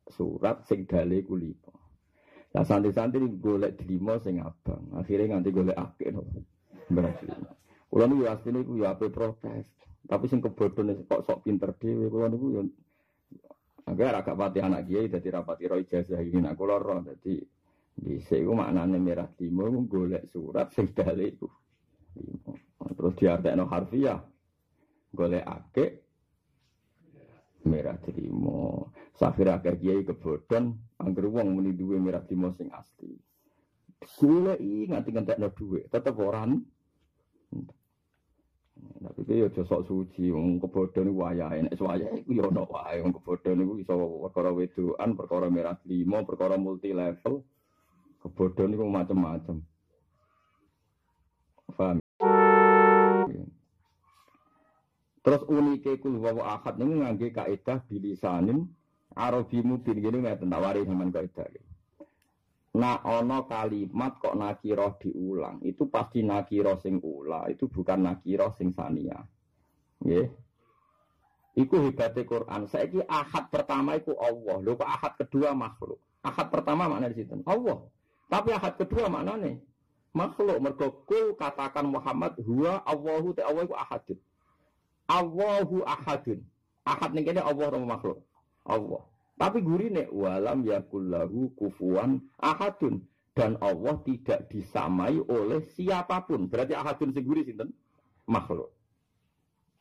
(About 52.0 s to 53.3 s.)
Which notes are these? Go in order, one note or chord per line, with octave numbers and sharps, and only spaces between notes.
G3 F#4 A4 A#4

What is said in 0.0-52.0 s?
surat sing dale ku lima. Lah santri-santri golek delima sing abang. Akhirnya nganti golek akeh no. Berarti. Kulo niku asline ku ya ape protes. Tapi sing kebodhone kok sok pinter dhewe kulo niku yo Agar agak pati anak kiai jadi rapati roh ijazah ini aku loro jadi di sini maknanya merah timur golek surat sing iku. Terus diartekno harfiah golek ake merah trimo. Safir akeh kiai kebodon angger wong muni duwe merah trimo sing asli. Golek nganti ngentekno dhuwit tetep orang Tapi itu ya sok suci, wong kebodohan iku wayahe, nek wayahe iku ya ono wae, wong kebodohan iku iso perkara wedoan, perkara merah lima, perkara multi level. Kebodohan iku macam-macam. Paham